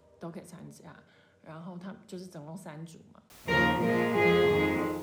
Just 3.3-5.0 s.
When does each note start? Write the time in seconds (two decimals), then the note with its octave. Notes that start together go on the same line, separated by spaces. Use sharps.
3.47 D#2 C#3 F3 A#4
3.81 A#2 F3 G#3 A#4
4.15 F2 F3 G#3 G#4
4.49 F2 D#3 G#3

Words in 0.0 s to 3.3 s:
都可以参加。然后他就是总共三组嘛。